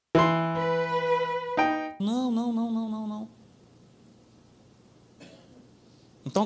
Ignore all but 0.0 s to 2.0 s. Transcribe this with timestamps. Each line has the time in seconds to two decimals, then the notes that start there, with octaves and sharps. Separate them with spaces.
0.15 E3 C6
0.57 B4
1.57 D#4 G5